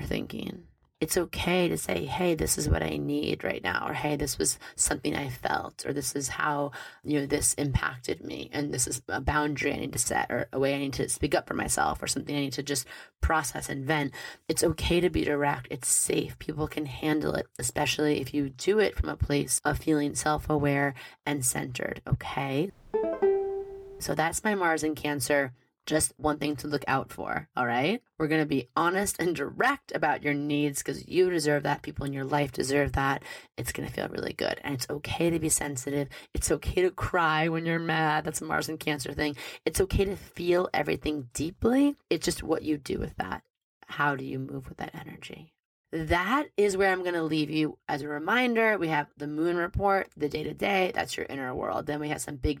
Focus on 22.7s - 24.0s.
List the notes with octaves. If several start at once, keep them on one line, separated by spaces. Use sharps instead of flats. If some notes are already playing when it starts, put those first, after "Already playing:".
A4
E4
C5
G4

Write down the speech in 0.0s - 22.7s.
thinking. It's okay to say, Hey, this is what I need right now. Or, Hey, this was something I felt, or this is how, you know, this impacted me. And this is a boundary I need to set or a way I need to speak up for myself or something I need to just process and vent. It's okay to be direct. It's safe. People can handle it, especially if you do it from a place of feeling self aware and centered. Okay.